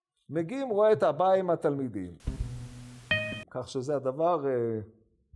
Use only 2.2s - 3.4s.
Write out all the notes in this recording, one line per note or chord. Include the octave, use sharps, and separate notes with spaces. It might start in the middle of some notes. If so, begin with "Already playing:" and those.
C3
B2
A2 D#5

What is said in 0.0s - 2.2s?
מגיעים, רואה את אביי עם התלמידים.